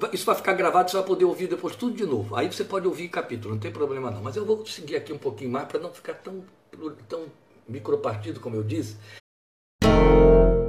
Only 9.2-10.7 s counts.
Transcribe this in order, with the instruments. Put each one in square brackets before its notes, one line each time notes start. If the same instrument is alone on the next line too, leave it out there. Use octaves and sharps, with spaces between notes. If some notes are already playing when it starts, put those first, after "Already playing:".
[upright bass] F1 [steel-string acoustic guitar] D#3 A3 A#4